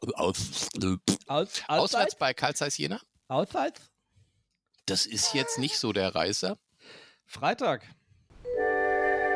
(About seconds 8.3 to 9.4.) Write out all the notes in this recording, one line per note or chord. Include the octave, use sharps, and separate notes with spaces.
B4
D4 G4 A4 D5 F#5